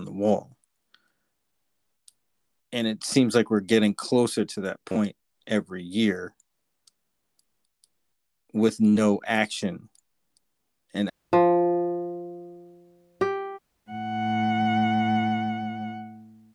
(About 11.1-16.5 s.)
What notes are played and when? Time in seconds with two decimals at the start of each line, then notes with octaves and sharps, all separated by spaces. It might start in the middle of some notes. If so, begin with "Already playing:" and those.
11.33 F3
13.21 G4
13.91 A2 F#5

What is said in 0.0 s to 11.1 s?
the wall. And it seems like we're getting closer to that point every year with no action. And